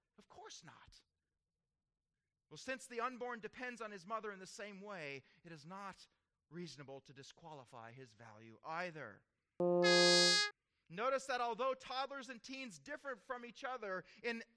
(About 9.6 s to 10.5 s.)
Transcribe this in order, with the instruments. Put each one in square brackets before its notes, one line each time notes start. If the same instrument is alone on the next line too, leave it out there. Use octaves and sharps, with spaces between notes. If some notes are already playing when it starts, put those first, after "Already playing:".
Already playing: [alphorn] F3
[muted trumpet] G#4